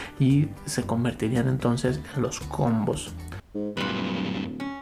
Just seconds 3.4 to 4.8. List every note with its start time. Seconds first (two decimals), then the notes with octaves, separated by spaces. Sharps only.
3.54 G#2
3.77 D1 F#2 A#2 G3 B4
4.60 C#4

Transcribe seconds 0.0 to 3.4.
y se convertirían entonces en los combos,